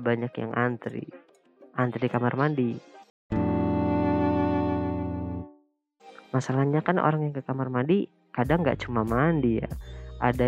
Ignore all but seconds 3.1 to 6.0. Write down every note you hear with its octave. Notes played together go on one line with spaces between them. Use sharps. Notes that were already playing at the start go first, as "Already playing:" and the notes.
F2 A2 D4 F#4